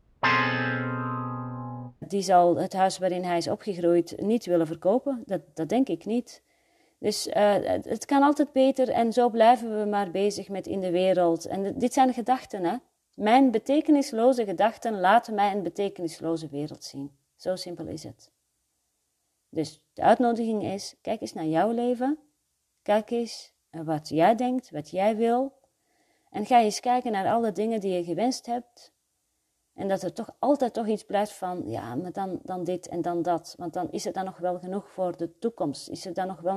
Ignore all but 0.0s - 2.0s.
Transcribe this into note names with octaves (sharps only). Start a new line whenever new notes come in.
B2 C4 C#4 G#4 A4 C5